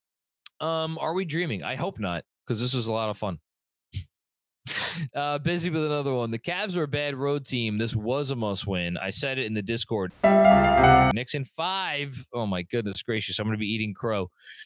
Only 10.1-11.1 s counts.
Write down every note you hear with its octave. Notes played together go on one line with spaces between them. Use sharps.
G3 E5
F5
C#2
F5
C3
F#5